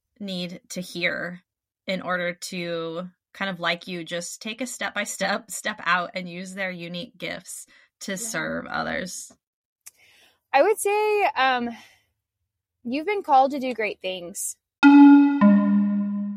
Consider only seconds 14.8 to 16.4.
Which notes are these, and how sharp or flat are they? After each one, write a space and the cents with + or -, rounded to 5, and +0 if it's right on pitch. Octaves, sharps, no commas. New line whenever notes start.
C#4 +40
G#3 -35